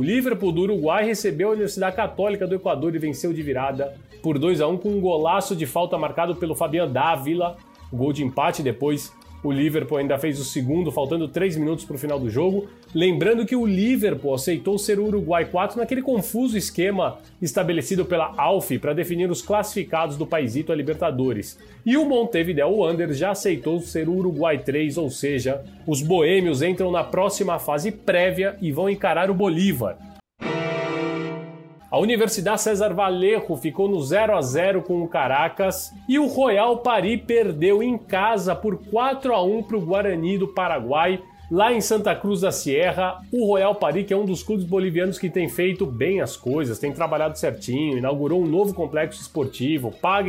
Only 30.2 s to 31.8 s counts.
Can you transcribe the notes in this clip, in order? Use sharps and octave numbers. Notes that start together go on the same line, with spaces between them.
D3 E3 E4 G4 A#4